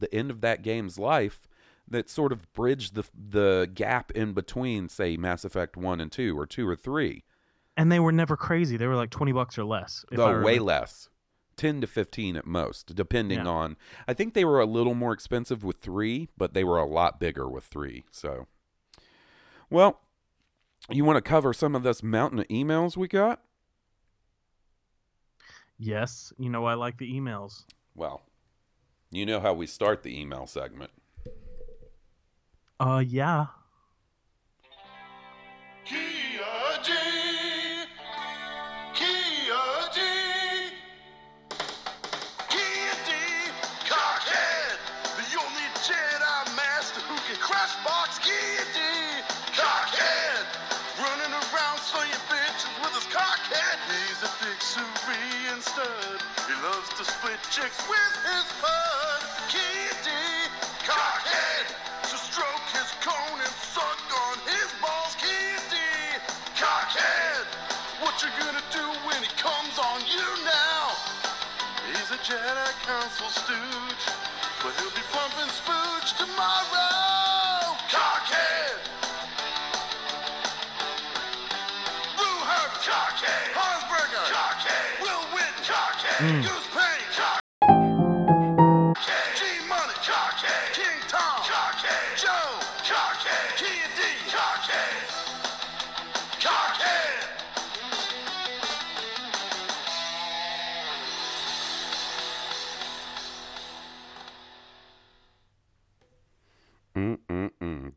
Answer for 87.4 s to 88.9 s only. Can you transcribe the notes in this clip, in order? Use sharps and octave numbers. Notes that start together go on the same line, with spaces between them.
G#5
A1 G5
F3
E3 G#5
E3 A#5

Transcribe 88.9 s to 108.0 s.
G Money, King Tom, Joe, Key and D, Cockhead. Mm-mm-mm.